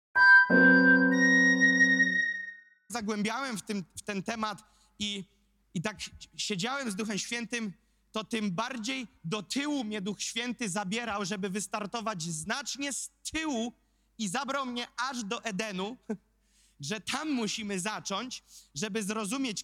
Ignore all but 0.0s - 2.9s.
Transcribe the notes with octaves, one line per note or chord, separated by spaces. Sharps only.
B5 G6
F#3 C4 B4 G6
A#6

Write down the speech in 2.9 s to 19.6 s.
zagłębiałem w, tym, w ten temat i, i tak siedziałem z Duchem Świętym, to tym bardziej do tyłu mnie Duch Święty zabierał, żeby wystartować znacznie z tyłu i zabrał mnie aż do Edenu, że tam musimy zacząć, żeby zrozumieć,